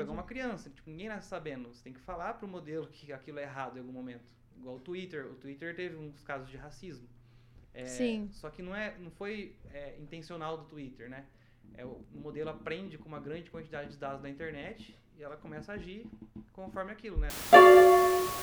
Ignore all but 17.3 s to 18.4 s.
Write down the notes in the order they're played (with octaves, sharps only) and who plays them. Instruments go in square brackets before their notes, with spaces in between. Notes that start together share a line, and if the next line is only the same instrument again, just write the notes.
[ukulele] F#4 D5 F5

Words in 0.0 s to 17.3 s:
tipo, é uma criança, tipo, ninguém nasce sabendo. Você tem que falar pro modelo que aquilo é errado em algum momento. Igual o Twitter. O Twitter teve uns casos de racismo. É, Sim. Só que não, é, não foi é, intencional do Twitter, né? É, o modelo aprende com uma grande quantidade de dados da internet e ela começa a agir conforme aquilo, né?